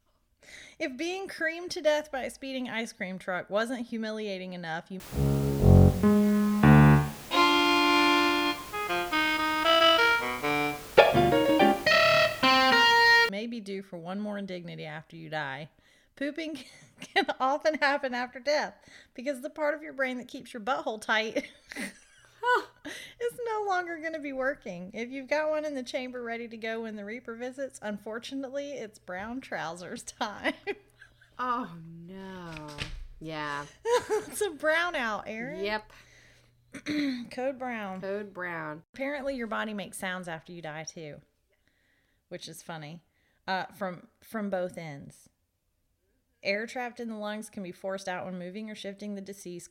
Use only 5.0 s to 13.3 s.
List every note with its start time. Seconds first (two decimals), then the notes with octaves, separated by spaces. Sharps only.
5.13 C#2
5.60 F#1
6.03 G#3
6.63 D2
7.32 D4 F4
8.73 G#4
8.89 F3
9.12 D#4
9.38 D#4
9.64 E4
9.81 E4
9.98 A#4
10.21 B2
10.42 D3
10.98 A#4 C#5 D5 E5 F5 G#5
11.13 D2 B2 G3 F4 F5
11.32 D#4 A#4 C#5
11.46 D#4 C#5
11.59 G#3 C#4 F4 G4 D5 G5
11.87 D#5 E5
12.43 C4
12.72 A#4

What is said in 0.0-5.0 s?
If being creamed to death by a speeding ice cream truck wasn't humiliating enough, you